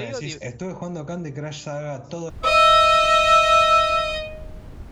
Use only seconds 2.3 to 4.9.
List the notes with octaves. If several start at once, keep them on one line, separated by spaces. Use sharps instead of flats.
D#5 E5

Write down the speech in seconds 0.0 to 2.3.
me digo decís, di- estuve jugando Candy Crush Saga todo